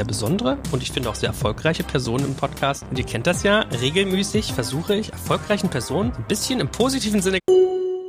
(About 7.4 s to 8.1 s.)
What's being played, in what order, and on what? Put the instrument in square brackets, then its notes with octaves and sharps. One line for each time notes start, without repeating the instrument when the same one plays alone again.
[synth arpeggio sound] F#4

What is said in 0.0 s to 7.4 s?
besondere und ich finde auch sehr erfolgreiche Person im Podcast. Und ihr kennt das ja, regelmäßig versuche ich erfolgreichen Personen ein bisschen im positiven Sinne